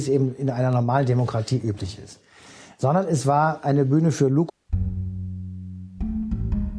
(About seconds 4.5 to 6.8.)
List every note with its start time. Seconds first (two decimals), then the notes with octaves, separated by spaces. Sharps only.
4.73 F#2
6.00 A3
6.31 A1
6.52 G#3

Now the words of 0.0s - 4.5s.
es eben in einer normalen Demokratie üblich ist. Sondern es war eine Bühne für Lug